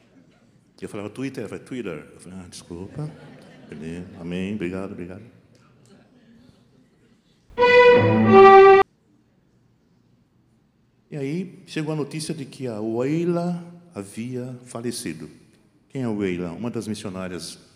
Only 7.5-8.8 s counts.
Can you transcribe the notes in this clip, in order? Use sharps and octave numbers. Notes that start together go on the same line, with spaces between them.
B4
A2
G4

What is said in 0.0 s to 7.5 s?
Eu falava Twitter, ela falava Twitter. Eu falei, ah, desculpa. Beleza, amém, obrigado, obrigado.